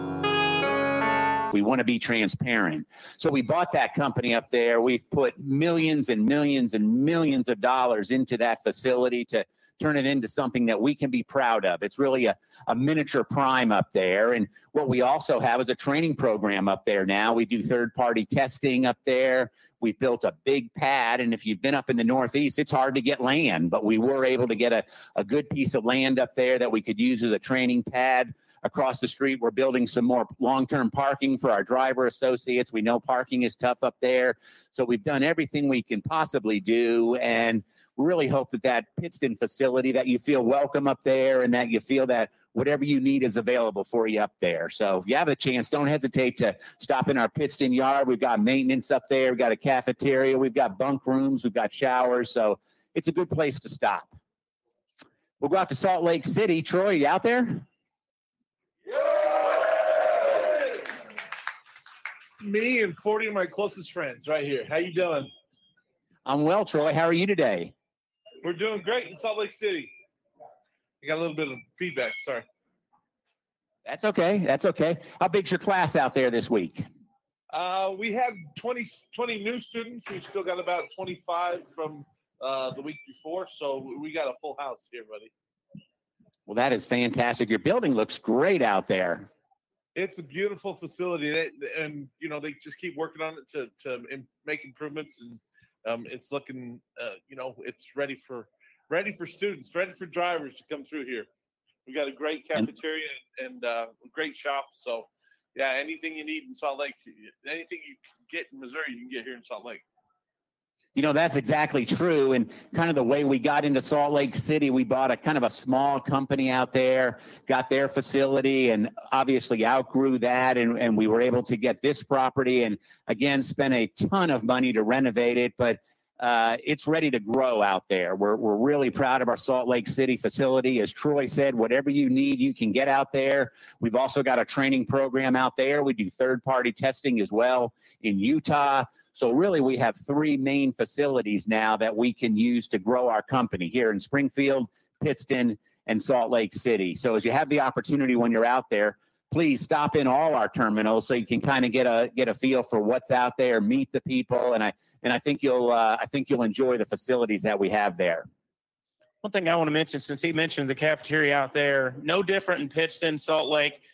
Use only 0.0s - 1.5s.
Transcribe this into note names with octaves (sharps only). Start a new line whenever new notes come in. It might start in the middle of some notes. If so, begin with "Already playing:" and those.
Already playing: F#2 C#3 E3
G#4
F#2 C#3 G#3 C#4
A3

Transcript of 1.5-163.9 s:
We want to be transparent. So we bought that company up there. We've put millions and millions and millions of dollars into that facility to turn it into something that we can be proud of. It's really a, a miniature prime up there. And what we also have is a training program up there now. We do third party testing up there. We've built a big pad. And if you've been up in the Northeast, it's hard to get land, but we were able to get a, a good piece of land up there that we could use as a training pad across the street, we're building some more long-term parking for our driver associates. We know parking is tough up there. So we've done everything we can possibly do. And really hope that that Pittston facility, that you feel welcome up there and that you feel that whatever you need is available for you up there. So if you have a chance, don't hesitate to stop in our Pittston yard. We've got maintenance up there. We've got a cafeteria. We've got bunk rooms. We've got showers. So it's a good place to stop. We'll go out to Salt Lake City. Troy, you out there? Me and 40 of my closest friends right here. How you doing? I'm well, Troy. How are you today? We're doing great in Salt Lake City. I got a little bit of feedback. Sorry. That's okay. That's okay. How big's your class out there this week? Uh, we have 20, 20 new students. We've still got about 25 from uh, the week before. So we got a full house here, buddy. Well, that is fantastic. Your building looks great out there. It's a beautiful facility, and you know they just keep working on it to to make improvements, and um, it's looking, uh, you know, it's ready for ready for students, ready for drivers to come through here. We got a great cafeteria and, and uh, great shop. So, yeah, anything you need in Salt Lake, anything you can get in Missouri, you can get here in Salt Lake. You know, that's exactly true. And kind of the way we got into Salt Lake City, we bought a kind of a small company out there, got their facility, and obviously outgrew that. And, and we were able to get this property and again spent a ton of money to renovate it. But uh, it's ready to grow out there. We're, we're really proud of our Salt Lake City facility. As Troy said, whatever you need, you can get out there. We've also got a training program out there. We do third party testing as well in Utah. So, really, we have three main facilities now that we can use to grow our company here in Springfield, Pittston, and Salt Lake City. So, as you have the opportunity when you're out there, please stop in all our terminals so you can kind of get a get a feel for what's out there, meet the people, and I and I think you'll uh, I think you'll enjoy the facilities that we have there. One thing I want to mention, since he mentioned the cafeteria out there, no different in Pittston, Salt Lake.